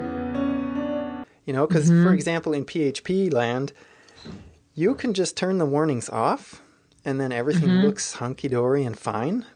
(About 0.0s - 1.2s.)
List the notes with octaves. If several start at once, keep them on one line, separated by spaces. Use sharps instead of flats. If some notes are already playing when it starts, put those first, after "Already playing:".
Already playing: E2 C#3 E3 B3
C#4
D4